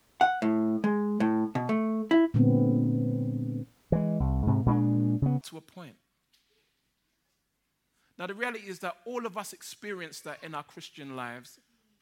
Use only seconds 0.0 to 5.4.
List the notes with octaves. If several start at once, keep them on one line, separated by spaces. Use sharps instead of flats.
F#5
A2
G#3
A2
B2
A3
E4
A#2 D3 G#3 B3 C4
E3 G#3
C2
G#2 C3
A#2 G#3 C#4 D4
C#3 B3